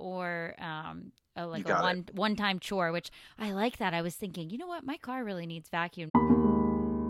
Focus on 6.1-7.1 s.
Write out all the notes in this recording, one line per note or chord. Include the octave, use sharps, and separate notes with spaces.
D#2 B5
D#2
G#3